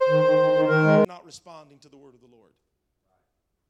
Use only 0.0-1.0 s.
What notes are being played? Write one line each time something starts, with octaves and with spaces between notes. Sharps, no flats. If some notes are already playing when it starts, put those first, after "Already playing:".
Already playing: C5
D#3
D#3
D#3
D#3
D#3 A#4
G#3